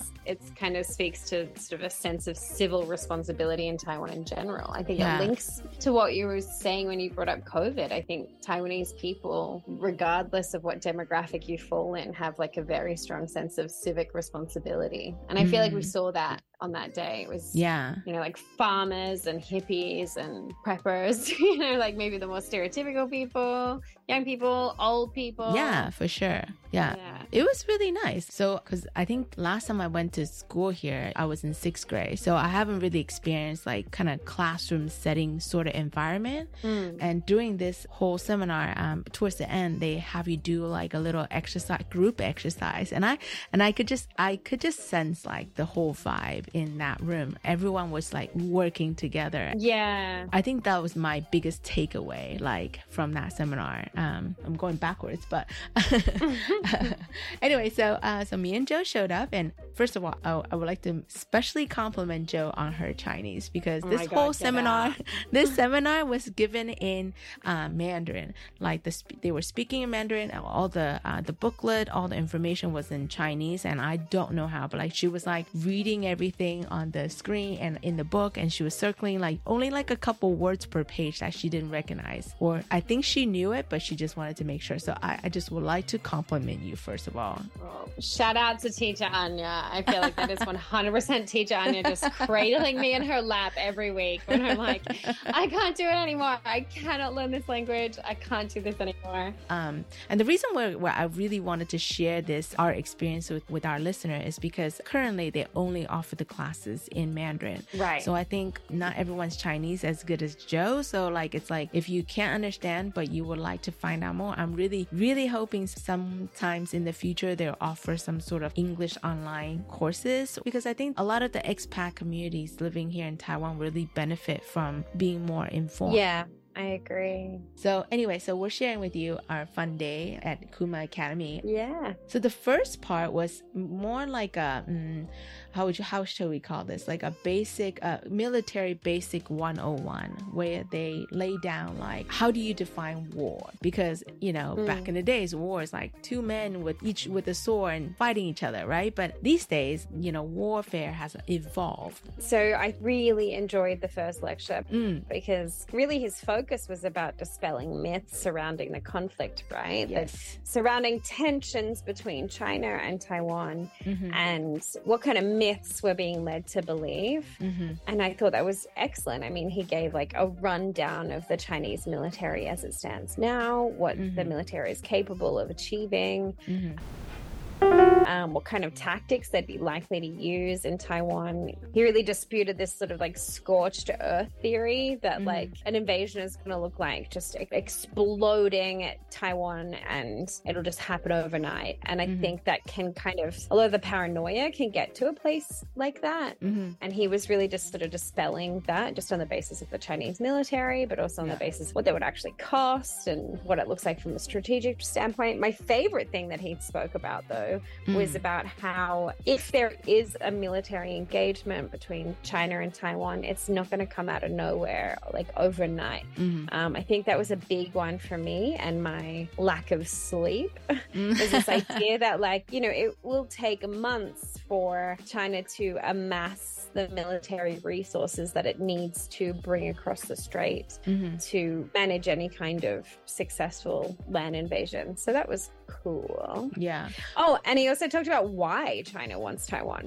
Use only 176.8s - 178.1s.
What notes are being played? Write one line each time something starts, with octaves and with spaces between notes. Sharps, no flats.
G4
F4
F#4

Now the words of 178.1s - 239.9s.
um, what kind of tactics they'd be likely to use in Taiwan. He really disputed this sort of like scorched earth theory that like an invasion is going to look like just exploding Taiwan and it'll just happen overnight. And I think that can kind of, although the paranoia can get to a place like that. Mhm. And he was really just sort of dispelling that just on the basis of the Chinese military, but also on the basis of what they would actually cost and what it looks like from a strategic standpoint. My favorite thing that he spoke about, though, was Mm. about how if there is a military engagement between China and Taiwan, it's not going to come out of nowhere like overnight. Mhm. Um, I think that was a big one for me and my lack of sleep. Is this idea that like you know it will take months for china to amass the military resources that it needs to bring across the strait Mhm. to manage any kind of successful land invasion. So that was cool. Yeah. oh and he also talked about why china wants taiwan.